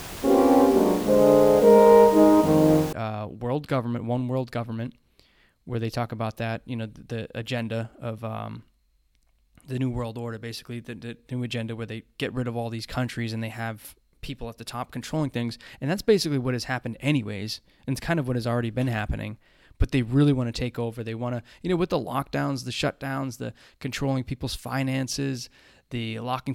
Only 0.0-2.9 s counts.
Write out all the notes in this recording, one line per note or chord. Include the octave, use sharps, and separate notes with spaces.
A#3 C4 C#4 F4 G4 B4
F#3 G#3 A#3 D4 F#4
D3 G#3 C5
G#3 A#4
G#3 D#4
F2 D#3